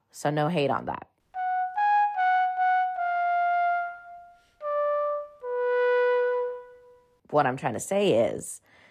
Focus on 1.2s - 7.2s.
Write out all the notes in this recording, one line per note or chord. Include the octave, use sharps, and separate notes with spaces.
F#5
G#5
F#5
F#5
F5
D5
B4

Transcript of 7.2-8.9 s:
What I'm trying to say is